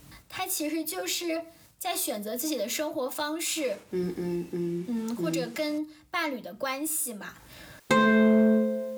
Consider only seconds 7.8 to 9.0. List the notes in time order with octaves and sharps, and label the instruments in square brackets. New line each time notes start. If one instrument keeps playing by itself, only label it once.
[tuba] A3 [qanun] C5